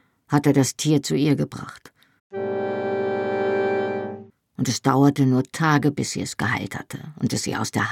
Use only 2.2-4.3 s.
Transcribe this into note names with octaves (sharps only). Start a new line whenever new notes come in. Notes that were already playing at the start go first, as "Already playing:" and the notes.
G#2 B2 G3 A3 G4